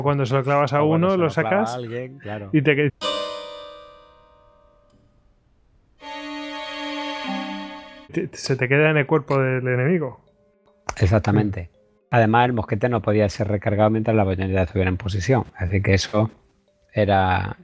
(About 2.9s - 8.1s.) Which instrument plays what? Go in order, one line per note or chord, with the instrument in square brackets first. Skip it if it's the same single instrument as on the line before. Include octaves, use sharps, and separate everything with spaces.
[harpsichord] D#4 B4 C5 D5
[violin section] D4 C#5 D#5
[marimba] G3 C4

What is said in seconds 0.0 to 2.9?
cuando se lo clavas a O uno, lo sacas a alguien, claro. y te-